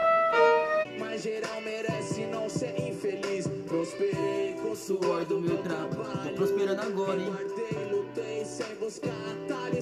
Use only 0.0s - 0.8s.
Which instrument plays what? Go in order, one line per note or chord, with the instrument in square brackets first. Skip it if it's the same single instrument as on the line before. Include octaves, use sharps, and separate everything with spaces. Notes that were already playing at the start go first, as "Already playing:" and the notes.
Already playing: [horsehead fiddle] E5
[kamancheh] A#4 [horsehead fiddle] D#5